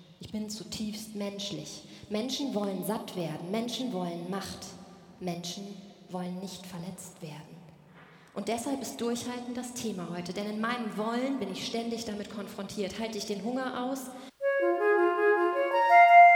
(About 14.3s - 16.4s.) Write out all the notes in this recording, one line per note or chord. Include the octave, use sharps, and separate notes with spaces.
C#5
F4
G#4
F4
G#4
F4
C#5
A#5
F5
F5